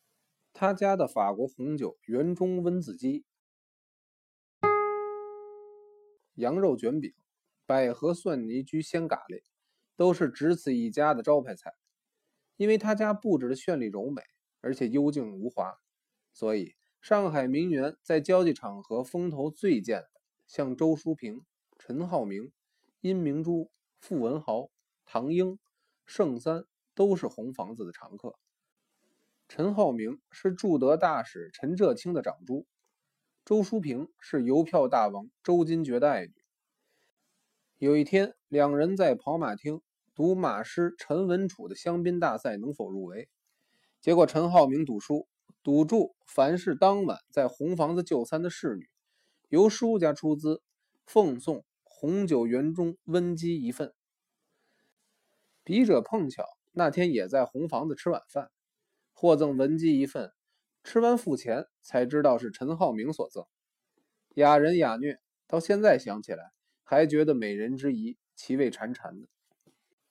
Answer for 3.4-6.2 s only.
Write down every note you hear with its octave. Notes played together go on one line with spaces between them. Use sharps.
G#4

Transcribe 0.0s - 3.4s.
他家的法国红酒园中温子鸡、